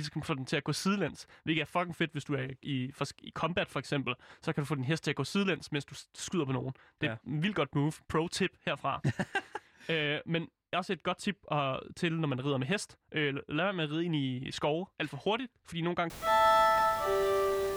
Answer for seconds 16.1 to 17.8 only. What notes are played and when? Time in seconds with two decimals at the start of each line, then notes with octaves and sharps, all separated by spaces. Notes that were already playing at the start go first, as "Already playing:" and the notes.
16.23 E5 A5
16.99 G4 D5